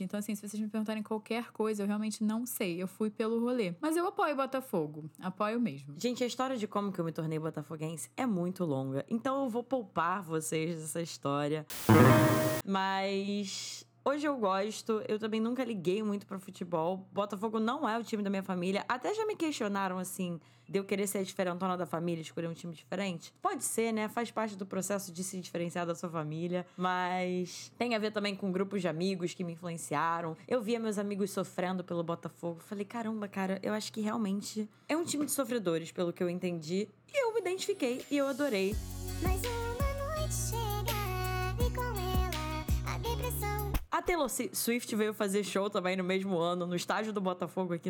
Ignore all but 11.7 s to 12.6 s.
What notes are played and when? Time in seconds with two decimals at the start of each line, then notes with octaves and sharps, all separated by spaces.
11.89 A2
11.94 D#3
11.99 B2
12.05 C3
12.10 D#4